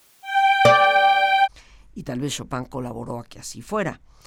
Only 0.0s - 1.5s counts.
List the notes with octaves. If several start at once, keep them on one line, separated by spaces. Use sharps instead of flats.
G5
D5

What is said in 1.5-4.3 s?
Y tal vez Chopin colaboró a que así fuera.